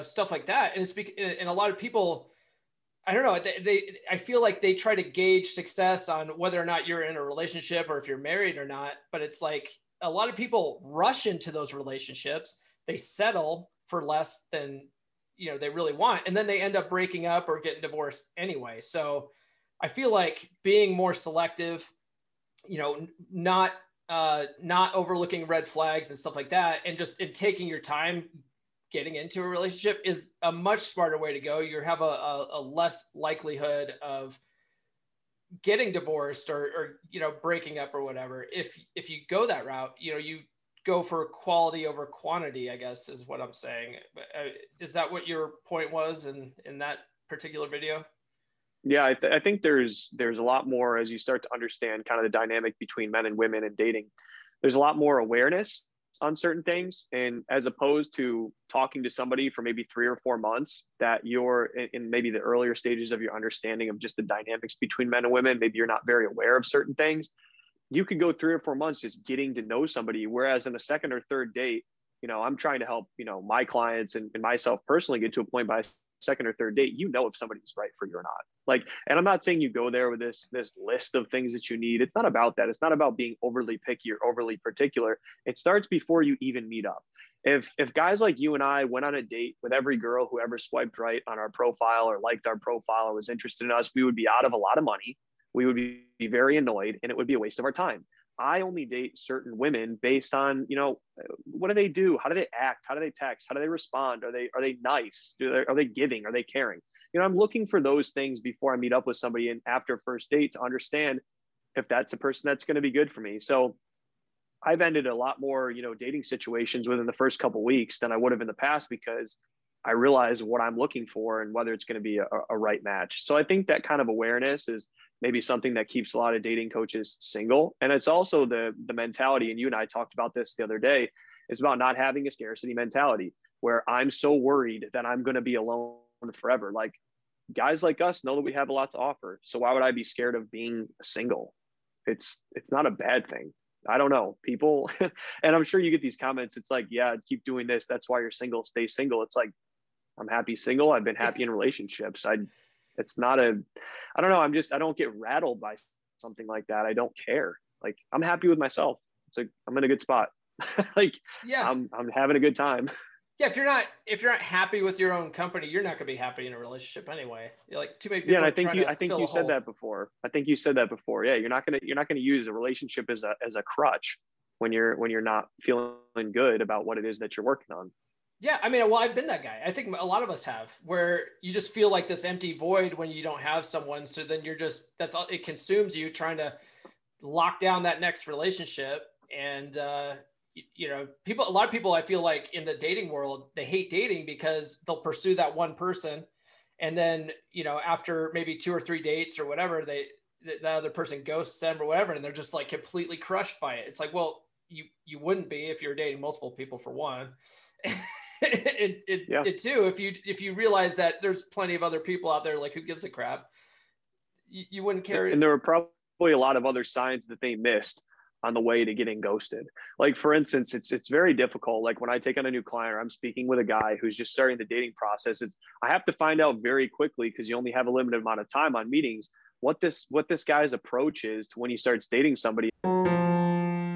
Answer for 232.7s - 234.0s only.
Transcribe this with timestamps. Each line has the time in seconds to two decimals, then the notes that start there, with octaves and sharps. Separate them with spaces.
232.84 F#3
233.05 F3